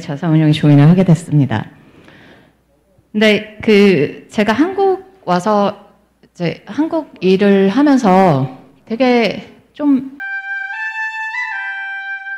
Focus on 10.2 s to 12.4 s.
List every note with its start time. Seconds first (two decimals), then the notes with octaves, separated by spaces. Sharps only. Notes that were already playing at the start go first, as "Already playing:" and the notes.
Already playing: G5
10.73 A5
11.34 B5
11.44 A5
11.52 G5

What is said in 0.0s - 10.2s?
자산운용에 조인을 하게 됐습니다. 근데 그 제가 한국 와서 이제 한국 일을 하면서 되게 좀